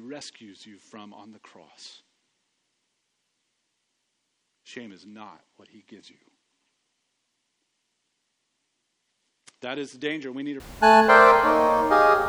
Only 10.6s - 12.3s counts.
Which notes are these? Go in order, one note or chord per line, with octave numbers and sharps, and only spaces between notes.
A3 G#5 A5 F#6
A#4 C5 D5 E5 G5 C6
A#3 D#4 C#5
G4 G#4 D#5 F5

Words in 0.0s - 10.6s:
rescues you from on the cross. Shame is not what he gives you. That is the danger. We need to